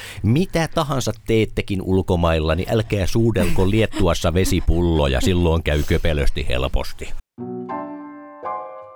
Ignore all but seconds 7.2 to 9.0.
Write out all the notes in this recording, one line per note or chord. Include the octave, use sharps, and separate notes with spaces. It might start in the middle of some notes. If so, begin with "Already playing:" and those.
B2 F#3
D4 D5 E5 G5 A5 C6
C5 D#5 F#5 G#5 C6 D6